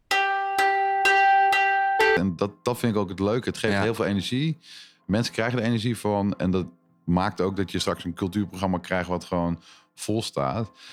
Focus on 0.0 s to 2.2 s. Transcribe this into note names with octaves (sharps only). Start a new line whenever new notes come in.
G4
G4
G4
G4
G4 A4